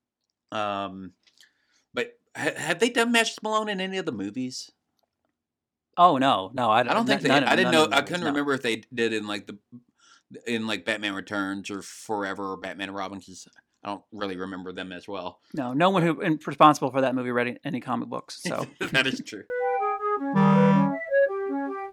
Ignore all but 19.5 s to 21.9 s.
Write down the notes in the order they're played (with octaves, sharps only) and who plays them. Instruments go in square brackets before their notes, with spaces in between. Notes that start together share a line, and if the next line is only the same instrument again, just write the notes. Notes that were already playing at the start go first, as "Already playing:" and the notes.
Already playing: [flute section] B4
G5
G#4
G#4
C#4
[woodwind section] D#3 G3 [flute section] G#4
[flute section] B4
C#4
E5
C#5
G4
C#4
G4